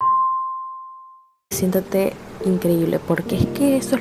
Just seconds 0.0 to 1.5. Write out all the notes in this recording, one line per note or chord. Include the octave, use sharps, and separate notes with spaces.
C6